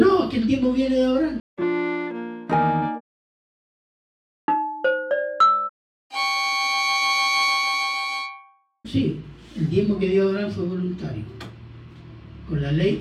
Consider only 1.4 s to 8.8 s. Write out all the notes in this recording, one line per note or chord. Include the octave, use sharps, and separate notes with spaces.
F3 D4 F4
A#3
E2 D#3 A#3 D#4 A#4 D5 G#5
D#4
C5
D5
E6
G5 C#6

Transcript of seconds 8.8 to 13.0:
Sí, el tiempo que dio Abraham fue voluntario. Con la ley